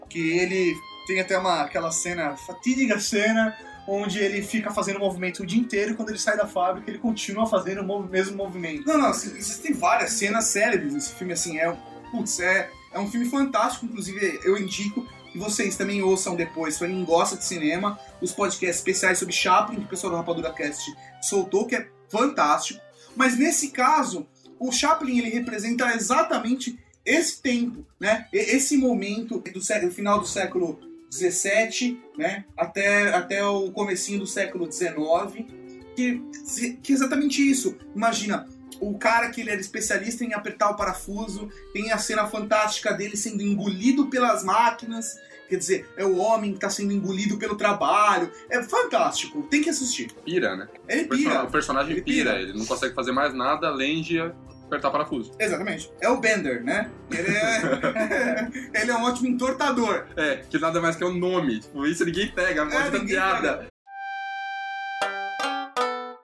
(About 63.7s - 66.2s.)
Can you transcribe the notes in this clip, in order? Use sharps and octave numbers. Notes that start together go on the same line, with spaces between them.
G5
G3
C#4 G4
B3 A4